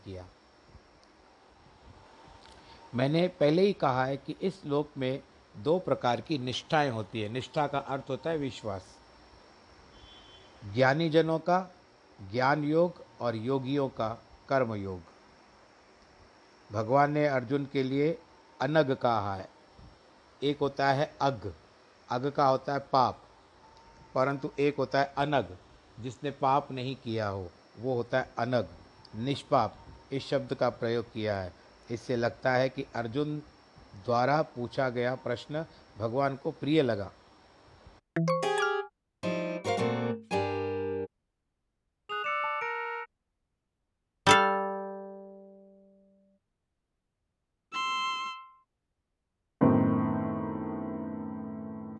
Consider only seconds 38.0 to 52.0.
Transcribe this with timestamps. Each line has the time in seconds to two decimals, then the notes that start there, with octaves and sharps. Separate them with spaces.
38.16 E3
38.28 C5 C#6
38.43 G4 G#4
38.58 G#5 D6 F6
39.23 F3 G3 D#4 E4
39.64 F#4 A#4 C5 D5 F5
39.77 A#2 A3 A#3 C4 F#4
40.31 G2 D4 G4 A#4 G#5
42.09 G#4 F#6 F7
42.24 D5 E6 C#7 E7
42.44 A5
42.61 A#4 A#6 D7
44.27 G3 A4 F5
47.73 C6 E6
49.61 F#2 A2 D#3 B3 C4 D#4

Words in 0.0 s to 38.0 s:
किया। मैंने पहले ही कहा है कि इस लोक में दो प्रकार की निष्ठाएँ होती है। निष्ठा का अर्थ होता है विश्वास। ज्ञानी जनों का ज्ञान योग और योगियों का कर्मयोग। भगवान ने अर्जुन के लिए अनग कहा है। एक होता है अग अग का होता है पाप, परंतु एक होता है अनग, जिसने पाप नहीं किया हो, वो होता है अनग, निष्पाप, इस शब्द का प्रयोग किया है। इससे लगता है कि अर्जुन द्वारा पूछा गया प्रश्न भगवान को प्रिय लगा।